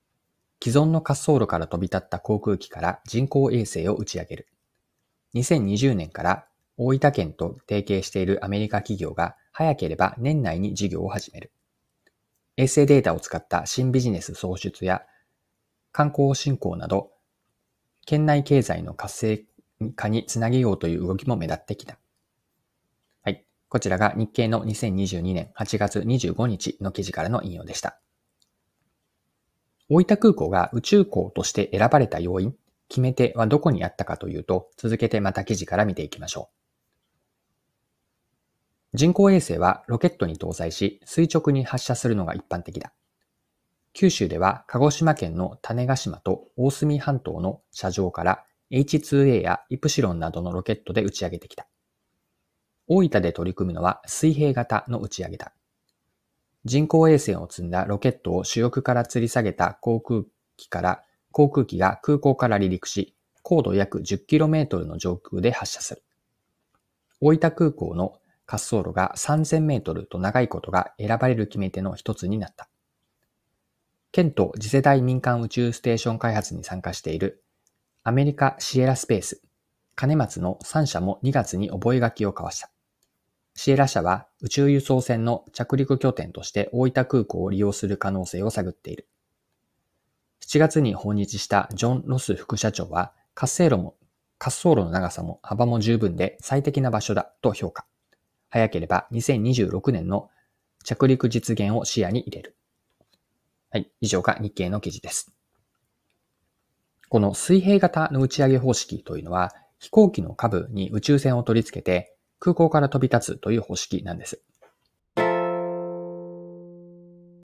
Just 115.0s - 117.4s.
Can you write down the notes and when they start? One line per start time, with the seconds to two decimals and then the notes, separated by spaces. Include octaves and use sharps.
115.17 F3 A4 A#4 E5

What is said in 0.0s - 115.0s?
既存の滑走路から飛び立った航空機から人工衛星を打ち上げる。2020年から大分県と提携しているアメリカ企業が早ければ年内に事業を始める。衛星データを使った新ビジネス創出や観光振興など、県内経済の活性化につなげようという動きも目立ってきた。はい。こちらが日経の2022年8月25日の記事からの引用でした。大分空港が宇宙港として選ばれた要因、決め手はどこにあったかというと、続けてまた記事から見ていきましょう。人工衛星はロケットに搭載し、垂直に発射するのが一般的だ。九州では鹿児島県の種子島と大隅半島の射場から H2A やイプシロンなどのロケットで打ち上げてきた。大分で取り組むのは水平型の打ち上げだ。人工衛星を積んだロケットを主翼から吊り下げた航空 機から、航空機が空港から離陸し、高度約 10km の上空で発射する。大分空港の 滑走路が3000メートルと長いことが選ばれる決め手の一つになった。県と次世代民間宇宙ステーション開発に参加しているアメリカシエラスペース、金松の3社も2月に覚書を交わした。シエラ社は宇宙輸送船の着陸拠点として大分空港を利用する可能性を探っている。7月に訪日したジョン・ロス副社長は滑走路も 滑走路の長さも幅も十分で最適な場所だと評価。早ければ2026年の 着陸実現を視野に入れる。はい。以上が日経の記事です。この水平型の打ち上げ方式というのは、飛行機の下部に宇宙船を取り付けて空港から飛び立つという方式なんです。